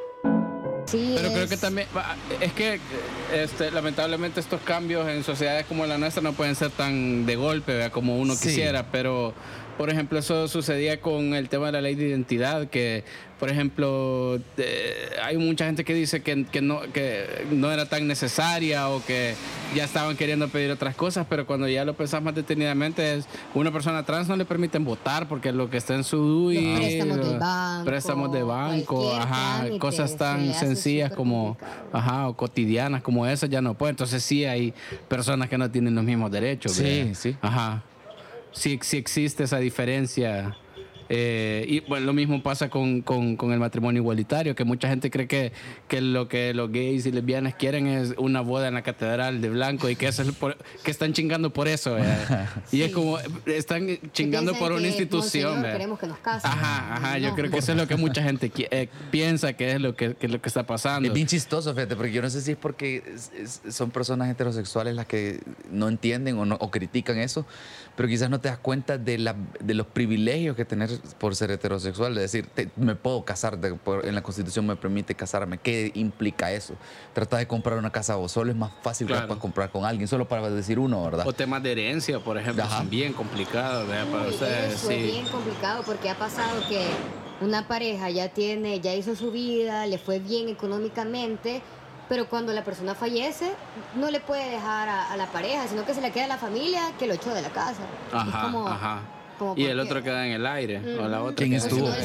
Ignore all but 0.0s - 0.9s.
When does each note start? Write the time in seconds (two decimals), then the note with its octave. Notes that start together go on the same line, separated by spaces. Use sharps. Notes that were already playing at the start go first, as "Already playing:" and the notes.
Already playing: B4
0.24 F3 A3 C#4 B4
0.64 C#3 C5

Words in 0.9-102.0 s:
Sí, Pero creo es- que también, es que este, lamentablemente estos cambios en sociedades como la nuestra no pueden ser tan de golpe ¿verdad? como uno Sí. quisiera, pero por ejemplo eso sucedía con el tema de la ley de identidad, que por ejemplo eh, hay mucha gente que dice que, que no, que no era tan necesaria o que ya estaban queriendo pedir otras cosas, pero cuando ya lo pensás más detenidamente es una persona trans no le permiten votar porque lo que está en su DUI, préstamos del o banco, préstamos de banco, ajá, trámite, cosas tan sencillas como ajá, o cotidianas como esas ya no pueden. Entonces sí hay personas que no tienen los mismos derechos. Sí, ¿verdad? sí. Ajá. Sí, sí existe esa diferencia. Eh, y bueno, lo mismo pasa con, con- con el matrimonio igualitario, que mucha gente cree que, que lo que los gays y lesbianas quieren es una boda en la catedral de blanco y que, eso es por- que están chingando por eso. Y es como, están chingando por una institución. "Monseñor, ¿verdad? queremos que nos casen". Ajá, ajá, yo No. creo que eso es lo que mucha gente eh, piensa que es lo que, que es lo que está pasando. Es bien chistoso, fíjate, porque yo no sé si es porque es- es- son personas heterosexuales las que no entienden o, no, o critican eso, pero quizás no te das cuenta de, la, de los privilegios que tener por ser heterosexual. Es decir, te- me puedo casar, de- por- en la constitución me permite casarme. ¿Qué implica eso? Tratar de comprar una casa vos solo es más fácil que Claro. la puedas comprar con alguien, solo para decir uno, ¿verdad? O temas de herencia, por ejemplo, Ajá. son bien complicados ¿verdad? para Uy, ustedes. Eso es Sí. bien complicado porque ha pasado que una pareja ya tiene, ya hizo su vida, le fue bien económicamente, pero cuando la persona fallece, no le puede dejar a, a la pareja, sino que se le queda a la familia que lo echó de la casa. Es Ajá, como- ajá. Como Y el otro queda en el aire, o la otra ¿Quién estuvo no, el